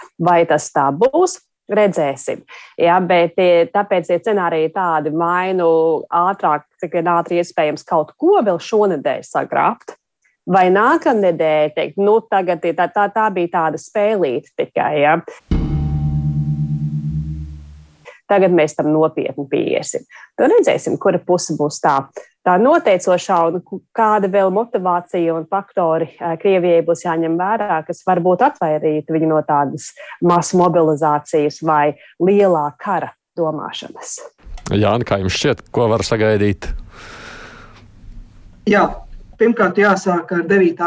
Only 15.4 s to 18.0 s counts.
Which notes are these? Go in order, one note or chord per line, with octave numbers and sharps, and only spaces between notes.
D2 D#3